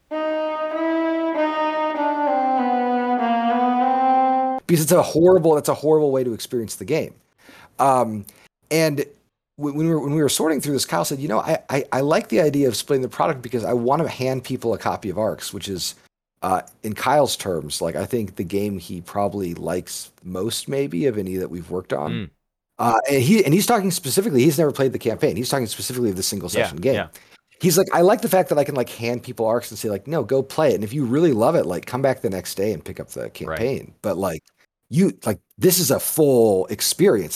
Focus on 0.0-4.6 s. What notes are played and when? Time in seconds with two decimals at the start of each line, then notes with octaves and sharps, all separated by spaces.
0.12 D#4
0.74 E4
1.35 D#4
1.97 D4
2.28 C4
2.58 B3
3.20 A#3
3.51 B3
3.82 C4